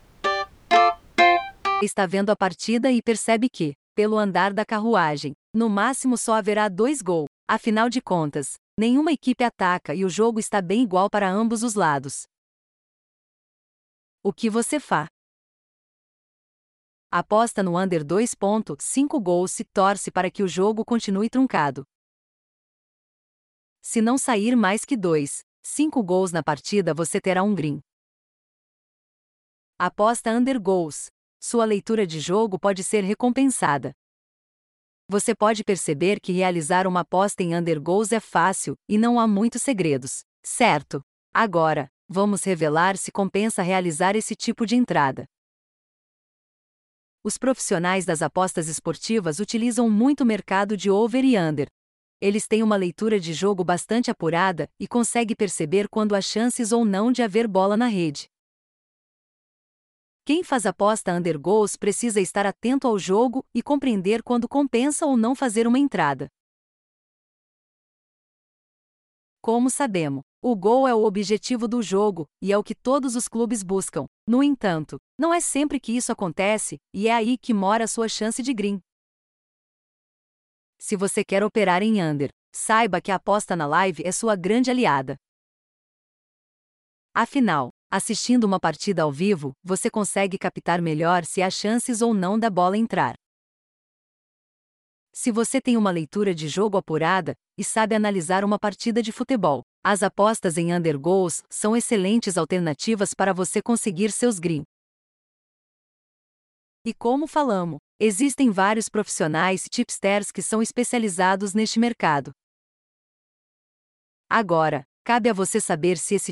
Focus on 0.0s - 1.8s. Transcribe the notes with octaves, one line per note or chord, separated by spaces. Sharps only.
G4 D5
F4 A4 D5
F4 C5 G5
G4